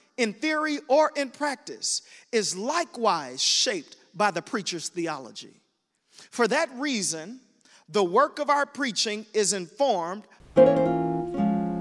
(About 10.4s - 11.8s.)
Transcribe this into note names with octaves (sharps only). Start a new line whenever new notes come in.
E3 A#3 C#4 C5
C#5
C5
F4
F3 G#3 C#4